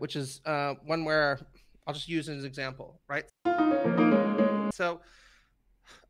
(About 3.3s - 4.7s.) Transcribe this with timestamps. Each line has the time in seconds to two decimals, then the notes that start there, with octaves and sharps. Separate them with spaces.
3.45 F4
3.58 D#4
3.71 C#4
3.84 F3 A#3
3.97 A#3 D#4
4.11 G#3 C#4
4.38 G#3 C#4